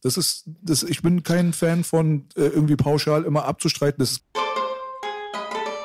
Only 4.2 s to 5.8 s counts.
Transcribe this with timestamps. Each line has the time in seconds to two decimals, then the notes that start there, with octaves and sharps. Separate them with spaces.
4.35 A4 C5 D5 D6
4.56 C5
5.03 G#4
5.34 D#5 B5
5.51 A4 B5
5.66 D5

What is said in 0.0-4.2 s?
Das ist, das, ich bin kein Fan von äh, irgendwie pauschal immer abzustreiten, dass es